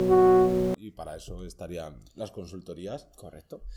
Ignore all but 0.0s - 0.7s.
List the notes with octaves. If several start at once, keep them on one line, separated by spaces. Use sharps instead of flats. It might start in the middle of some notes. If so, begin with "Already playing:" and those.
Already playing: B2 F#3
F#4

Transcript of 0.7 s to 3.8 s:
Y para eso estarían las consultorías. Correcto.